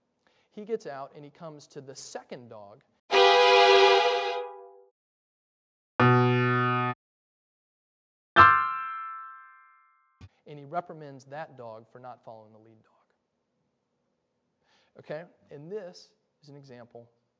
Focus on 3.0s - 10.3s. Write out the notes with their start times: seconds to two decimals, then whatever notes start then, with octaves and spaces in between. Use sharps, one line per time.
3.12 G4 G#4 B4 F5 G#5 D#6
6.00 B2
8.36 C6 D6 E6 F6 G6 A6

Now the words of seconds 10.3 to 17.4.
and he reprimands that dog for not following the lead dog. Okay? And this is an example